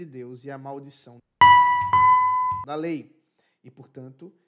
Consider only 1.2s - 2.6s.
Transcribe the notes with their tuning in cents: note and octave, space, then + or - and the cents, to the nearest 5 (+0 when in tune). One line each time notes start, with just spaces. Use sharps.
B5 -10
B5 +30